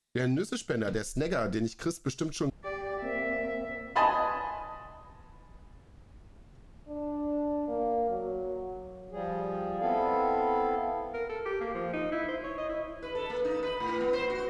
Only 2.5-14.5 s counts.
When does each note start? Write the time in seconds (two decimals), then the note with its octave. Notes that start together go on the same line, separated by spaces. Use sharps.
2.64 G4 D5
3.02 A#3 C4 E5
3.96 B4 D#5 G#5 A5 B5 C6
6.88 D4
7.68 A#3
8.10 F#3
9.12 F3 G3 G#4
9.80 B3 C4 E4 A4 F5
11.14 A#4
11.29 A4
11.45 G4
11.61 A#3
11.74 F3
11.93 D#4
12.12 E4
12.28 C5
12.44 C#5
12.58 D#5
12.69 E4
13.03 B4
13.15 A4
13.30 A#3
13.45 D#4
13.63 B4
13.80 A2
14.01 B3
14.13 C5
14.30 F#4